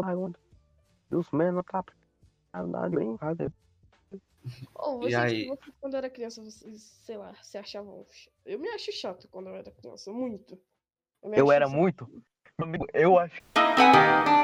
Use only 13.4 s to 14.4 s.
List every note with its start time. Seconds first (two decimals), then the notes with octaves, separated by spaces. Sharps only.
13.56 A#3 D#4 E4
13.77 C4 B4 F#5 G#5
13.93 D#3 A#3 G4
14.26 D4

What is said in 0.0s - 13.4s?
bagunçado. E os menos tá nada bem fazer. Ou E você, aí? você, quando era criança, você, sei lá, se achava. ch- Eu me acho chato quando eu era criança, muito. Eu acho era chato. muito. Eu acho